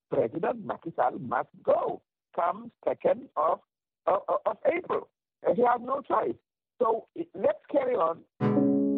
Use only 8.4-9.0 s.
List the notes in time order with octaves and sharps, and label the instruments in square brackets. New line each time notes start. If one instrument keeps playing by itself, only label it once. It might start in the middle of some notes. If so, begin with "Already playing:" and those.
Already playing: [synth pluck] B2 D3 [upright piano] G#3
[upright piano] C#4